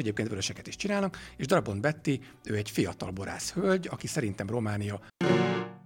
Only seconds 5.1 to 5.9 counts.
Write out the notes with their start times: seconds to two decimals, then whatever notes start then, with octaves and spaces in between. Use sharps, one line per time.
5.21 F3
5.23 D3
5.26 F#3
5.29 A#2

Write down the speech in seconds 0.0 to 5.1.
egyébként vöröseket is csinálnak, és Darabont Betti, ő egy fiatal borász hölgy, aki szerintem Románia